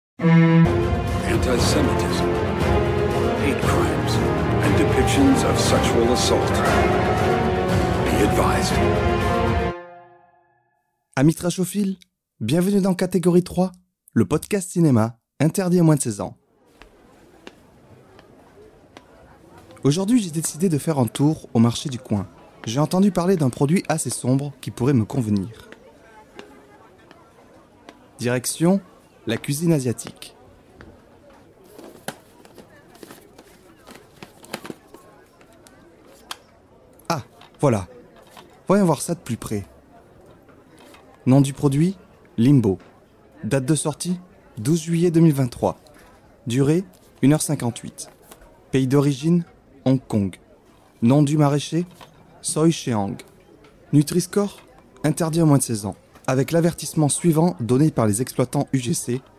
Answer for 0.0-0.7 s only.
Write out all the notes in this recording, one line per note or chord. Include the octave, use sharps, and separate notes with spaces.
E3